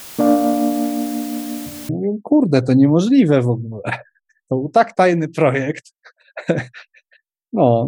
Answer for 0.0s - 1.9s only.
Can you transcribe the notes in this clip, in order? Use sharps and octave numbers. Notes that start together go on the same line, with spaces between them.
A#3 D4 D5 F5